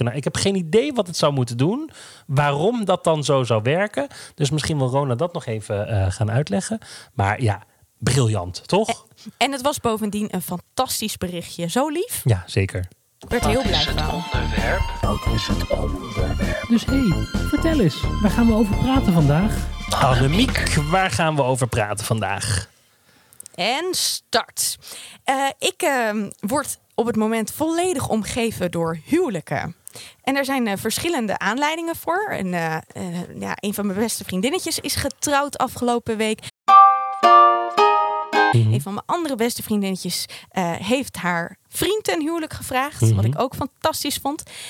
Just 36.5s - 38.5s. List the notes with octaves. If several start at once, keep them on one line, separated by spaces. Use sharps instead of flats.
C5 G5 D6
F4 A#4 D5
G#4 D#5 A#5 D#6
D#4 G#4 C5 G5